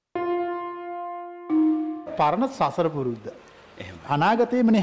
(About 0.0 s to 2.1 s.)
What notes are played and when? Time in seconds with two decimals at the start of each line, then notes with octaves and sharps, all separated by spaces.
0.15 F4
1.50 D#4